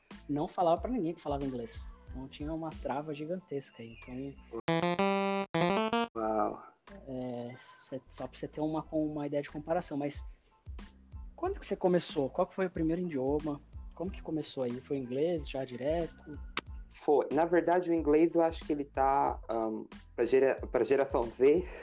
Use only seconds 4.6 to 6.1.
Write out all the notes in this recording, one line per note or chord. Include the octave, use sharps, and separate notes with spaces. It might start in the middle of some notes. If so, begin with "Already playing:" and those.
E3
F3
G3
E3
F3
G3
A3
A#3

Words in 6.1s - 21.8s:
Uau! É, só para você ter uma, uma ideia de comparação, mas quando que você começou? Qual que foi o primeiro idioma? Como que começou aí? Foi inglês já direto? Na verdade, o inglês eu acho que ele tá um, para gera, geração Z,